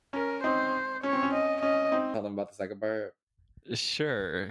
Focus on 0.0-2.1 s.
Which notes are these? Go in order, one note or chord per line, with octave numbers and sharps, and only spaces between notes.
C#4 A#4
C4 D#4 C5
C#4 C#5
C4
C#4
D#5
C#4 D#5
C4 D#4